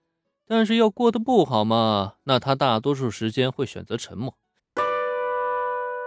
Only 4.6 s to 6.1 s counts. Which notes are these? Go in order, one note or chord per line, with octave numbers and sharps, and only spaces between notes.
B4 D5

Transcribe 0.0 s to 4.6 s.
但是要过得不好嘛，那他大多数时间会选择沉默，